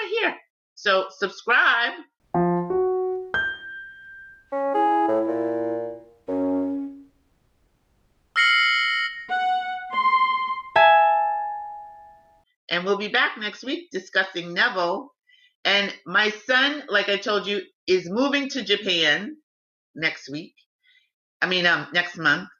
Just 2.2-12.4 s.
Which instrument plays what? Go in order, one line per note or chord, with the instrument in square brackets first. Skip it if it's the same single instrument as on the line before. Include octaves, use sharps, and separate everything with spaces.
[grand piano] F3
F#4
G6
[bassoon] C#4
[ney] E4 [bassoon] G#4
[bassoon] A2
A#2
[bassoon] F#2 [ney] C#4
[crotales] E6 F6 A#6 C7 C#7 F#7
[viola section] F#5
C6
[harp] E5 G#5 A5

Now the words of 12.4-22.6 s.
and we'll be back next week discussing Neville And my son, like I told you, is moving to Japan next week. I mean, um, next month.